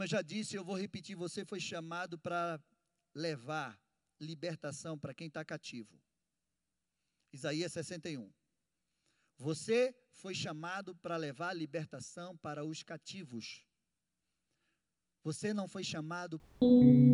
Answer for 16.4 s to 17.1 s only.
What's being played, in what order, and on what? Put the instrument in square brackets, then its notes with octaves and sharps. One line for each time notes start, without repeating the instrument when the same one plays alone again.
[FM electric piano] B3
C#3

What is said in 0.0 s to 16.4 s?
eu já disse, eu vou repetir: você foi chamado para levar libertação para quem está cativo. Isaías 61. Você foi chamado para levar libertação para os cativos. Você não foi chamado